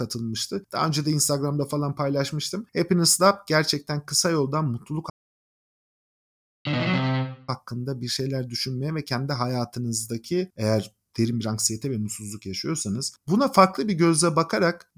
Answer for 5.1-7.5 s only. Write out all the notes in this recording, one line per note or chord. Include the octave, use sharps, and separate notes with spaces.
D3
B2
E3
F#3
C3